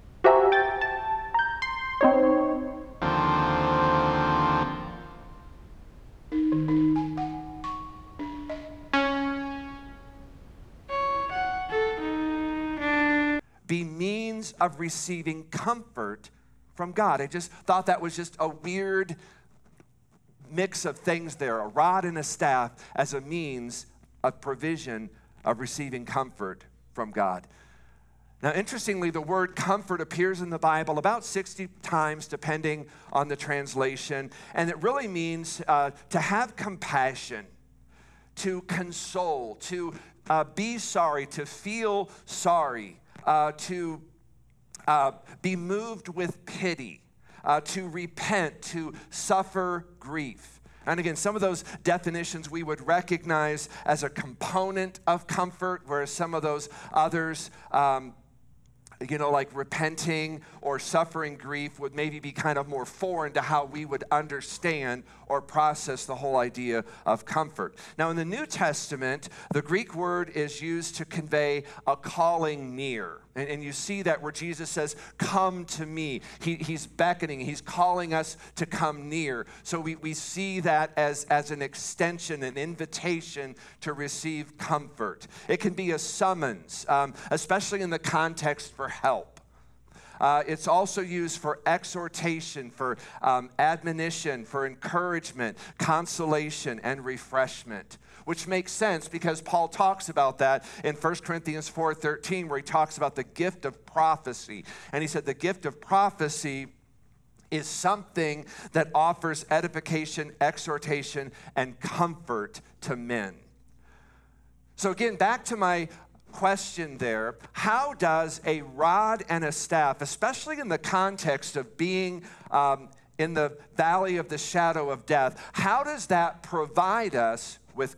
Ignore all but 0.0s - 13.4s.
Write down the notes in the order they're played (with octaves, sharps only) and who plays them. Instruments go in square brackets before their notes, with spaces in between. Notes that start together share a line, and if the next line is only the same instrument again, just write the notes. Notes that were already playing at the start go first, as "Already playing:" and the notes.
[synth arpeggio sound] F#4 G4 C5 E5 G#5 A#5
G5 A6
A5
A#5 G6
C6
C4 D#4 C#5
[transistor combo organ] D#2 D3 F3 C4
[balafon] D#4
D#3
D#4
G#5
F#5
C#6
D4
D#5
[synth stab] C#4
[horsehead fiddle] C#5
F#5
A4
D#4
D4